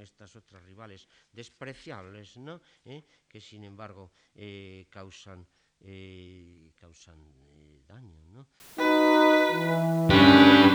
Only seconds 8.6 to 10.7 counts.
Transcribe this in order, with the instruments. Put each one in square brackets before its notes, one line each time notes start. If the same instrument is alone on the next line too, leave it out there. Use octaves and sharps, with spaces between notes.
[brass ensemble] D#4 F#4 [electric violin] B4
[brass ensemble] E3
[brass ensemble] D2 D#3 [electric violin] C#4 B4 [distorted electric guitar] D4 G4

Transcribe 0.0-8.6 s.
Estas otras rivales despreciables, ¿no? ¿Eh? Que sin embargo eh, causan, causan daño, ¿no?